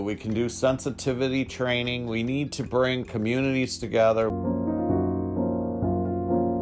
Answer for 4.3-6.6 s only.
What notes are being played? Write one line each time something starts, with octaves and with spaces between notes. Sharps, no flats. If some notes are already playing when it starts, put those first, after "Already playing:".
Already playing: F#2 A#3 F4
F3 A#3 C#4
D#4
F4
F#2 F#4
F3 A#3 C#4
F#2 F4
F4
F3 A#3 C#4 F4